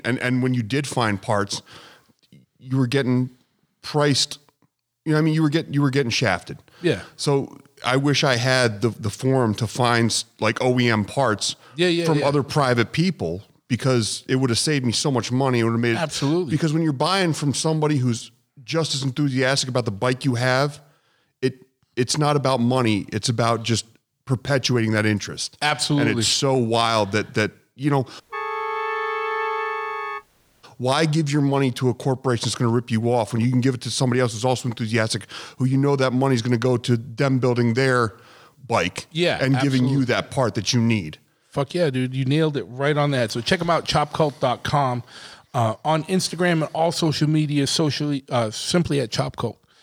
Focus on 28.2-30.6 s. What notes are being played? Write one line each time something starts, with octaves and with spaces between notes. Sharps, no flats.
G#4 A4 A5 C#6